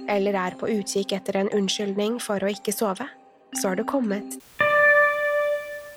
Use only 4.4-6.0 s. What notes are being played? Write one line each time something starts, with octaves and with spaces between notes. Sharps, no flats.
D5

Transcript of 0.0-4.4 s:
eller er på utkikk etter en unnskyldning for å ikke sove, så har du kommet